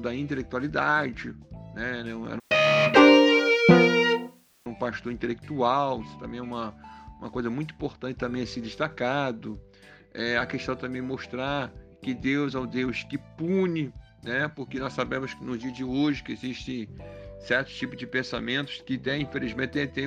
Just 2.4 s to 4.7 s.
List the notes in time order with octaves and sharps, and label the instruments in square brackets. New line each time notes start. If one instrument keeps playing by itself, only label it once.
[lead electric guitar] D2 D#5
[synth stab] D4 G4 C5 [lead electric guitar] A#4
[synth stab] F3 B3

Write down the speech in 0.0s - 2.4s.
da intelectualidade, né? Era